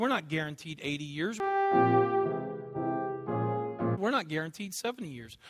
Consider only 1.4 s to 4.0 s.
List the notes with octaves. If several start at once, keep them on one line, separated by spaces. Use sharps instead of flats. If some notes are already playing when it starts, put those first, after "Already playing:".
Already playing: G4
A#2 F3 C4 F4
C3 E3 G#3 E4
C3 E3 G#3 E4 G4
A#2 F3 G#3 C#4 F4 G#4
A#2 F3 G#3 C#4 F4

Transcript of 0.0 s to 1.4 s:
We're not guaranteed 80 years.